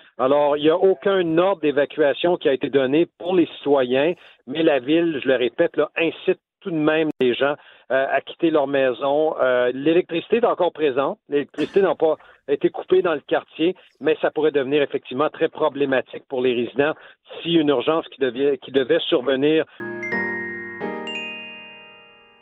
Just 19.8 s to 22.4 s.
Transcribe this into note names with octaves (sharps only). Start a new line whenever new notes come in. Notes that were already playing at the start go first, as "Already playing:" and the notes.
Already playing: A#2 F3 G#3 D#4 G#6
C7
G2 G3 A#3 F4 A#4 A#6
G3 A#3 D#4 G#4
F7
D#7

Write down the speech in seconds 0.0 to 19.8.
Alors, il n'y a aucun ordre d'évacuation qui a été donné pour les citoyens, mais la ville, je le répète, là, incite tout de même les gens euh, à quitter leur maison. Euh, l'électricité est encore présente. L'électricité n'a pas été coupée dans le quartier, mais ça pourrait devenir effectivement très problématique pour les résidents si une urgence qui, devait, qui devait survenir,